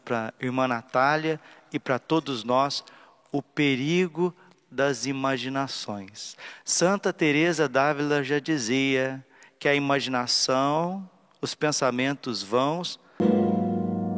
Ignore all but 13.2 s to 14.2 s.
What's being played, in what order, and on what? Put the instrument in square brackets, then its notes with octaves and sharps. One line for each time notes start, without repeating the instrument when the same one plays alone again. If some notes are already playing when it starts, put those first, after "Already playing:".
Already playing: [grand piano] G#2 F#3 A#3 F4 B4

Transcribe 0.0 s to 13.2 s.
para a irmã Natália e para todos nós o perigo das imaginações. Santa Teresa d'Ávila já dizia que a imaginação, os pensamentos vãos,